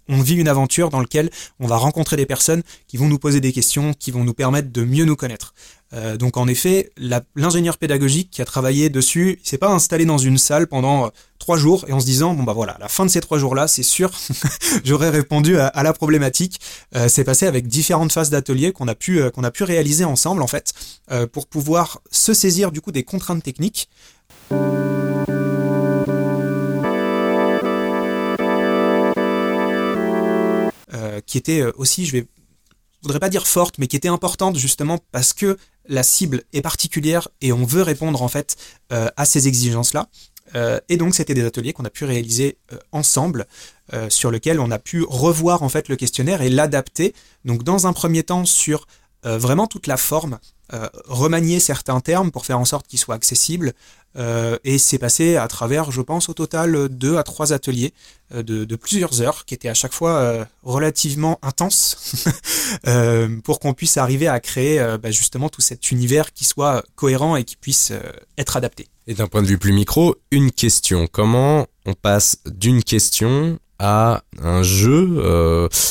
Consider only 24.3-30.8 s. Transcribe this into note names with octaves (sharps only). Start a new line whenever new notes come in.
C#3 G3 D4
C#3 G3 D4
C#3 G3 D4
G3 B3 E4 A4 D5
G3 B3 E4 A4 D5
G3 B3 E4 A4 D5
G3 B3 E4 A4 D5
F#3 A3 E4 G4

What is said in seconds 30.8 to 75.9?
qui étaient aussi, je vais voudrais pas dire fortes, mais qui étaient importantes justement parce que la cible est particulière et on veut répondre en fait à ces exigences-là. Euh, et donc c'était des ateliers qu'on a pu réaliser euh, ensemble, euh, sur lesquels on a pu revoir en fait le questionnaire et l'adapter. Donc dans un premier temps sur vraiment toute la forme, remanier certains termes pour faire en sorte qu'ils soient accessibles. Et c'est passé à travers, je pense, au total deux à trois ateliers de, de, plusieurs heures, qui étaient à chaque fois relativement intenses, pour qu'on puisse arriver à créer bah, justement tout cet univers qui soit cohérent et qui puisse être adapté. Et d'un point de vue plus micro, une question. Comment on passe d'une question à un jeu euh,